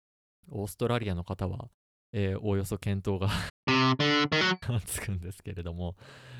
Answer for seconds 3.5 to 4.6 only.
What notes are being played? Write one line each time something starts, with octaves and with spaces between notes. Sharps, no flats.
C3
D3
D#3
F#3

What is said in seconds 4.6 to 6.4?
つくんですけれども、